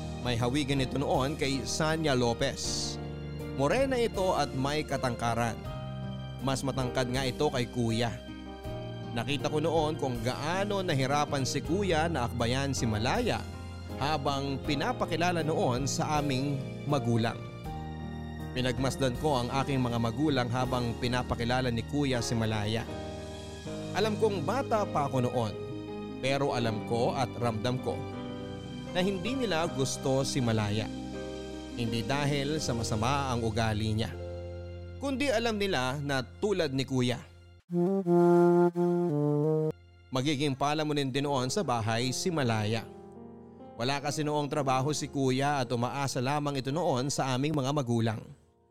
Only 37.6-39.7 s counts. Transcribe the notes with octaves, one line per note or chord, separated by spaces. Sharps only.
F3
G3
F3
F3
D3
D#3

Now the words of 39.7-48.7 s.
magiging palamunin din noon sa bahay si Malaya. Wala kasi noong trabaho si kuya at umaasa lamang ito noon sa aming mga magulang.